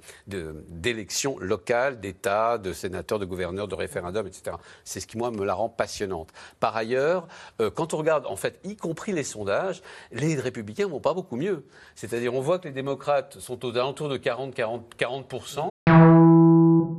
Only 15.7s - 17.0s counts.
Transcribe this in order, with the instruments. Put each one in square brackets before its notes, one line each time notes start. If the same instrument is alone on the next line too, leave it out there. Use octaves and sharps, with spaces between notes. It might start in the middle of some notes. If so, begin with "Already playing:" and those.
[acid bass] E3